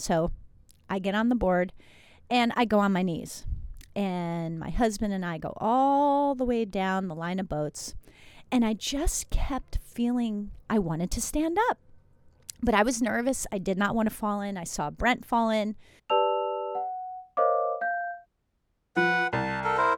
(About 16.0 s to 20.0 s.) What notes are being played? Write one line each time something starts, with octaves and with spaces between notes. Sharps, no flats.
G4 B4 D5 A5 E6 F7
F#5
A#4 C5 C#5 D#5 F5 D6
F5 G6
F3 B4 F#5
C2 A5
A4 A#4
E4 A#4 C5